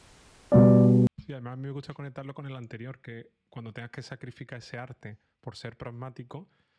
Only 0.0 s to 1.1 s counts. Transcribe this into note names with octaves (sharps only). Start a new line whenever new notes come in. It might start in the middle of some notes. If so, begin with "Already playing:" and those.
B2 G3 B3 D5